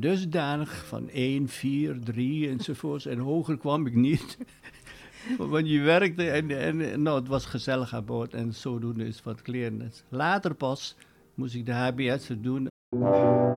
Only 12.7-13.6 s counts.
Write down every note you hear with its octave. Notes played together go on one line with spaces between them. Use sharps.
B2
G2 C3
B2